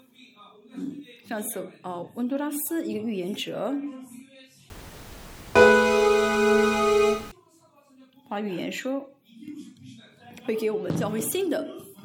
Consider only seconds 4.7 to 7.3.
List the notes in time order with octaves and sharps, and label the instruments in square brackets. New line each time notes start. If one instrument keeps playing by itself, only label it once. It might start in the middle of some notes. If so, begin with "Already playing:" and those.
[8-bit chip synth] A3 G#4 D#6 [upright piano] B4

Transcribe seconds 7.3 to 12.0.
发预言说，会给我们教会新的。